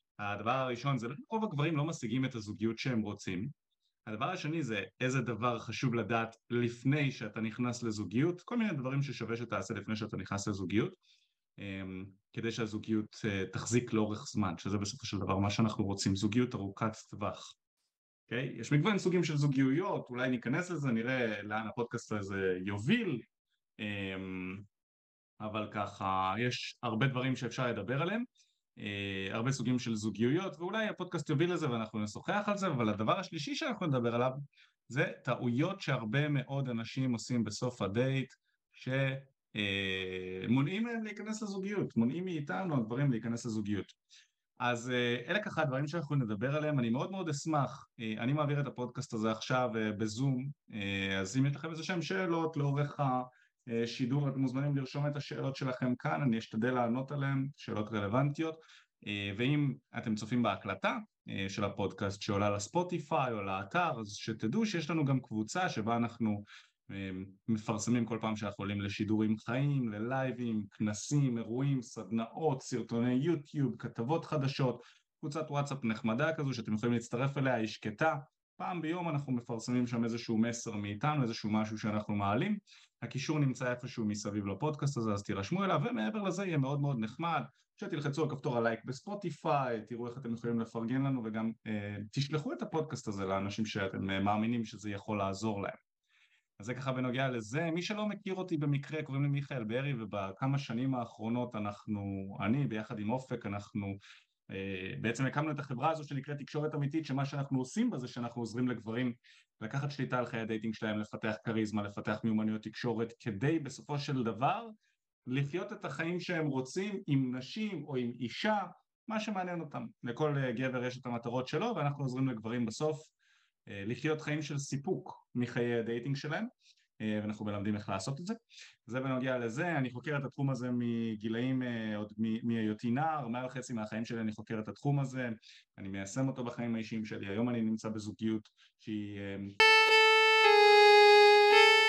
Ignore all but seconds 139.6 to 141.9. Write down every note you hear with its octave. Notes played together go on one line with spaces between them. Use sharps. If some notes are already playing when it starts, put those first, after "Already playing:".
Already playing: A4
A4
G#4
A4